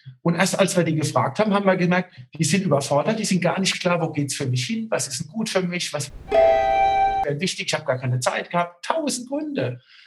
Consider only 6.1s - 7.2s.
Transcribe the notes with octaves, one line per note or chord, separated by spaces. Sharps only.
G#4 E5 G5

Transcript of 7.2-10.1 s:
wäre wichtig, ich habe gar keine Zeit gehabt, tausend Gründe.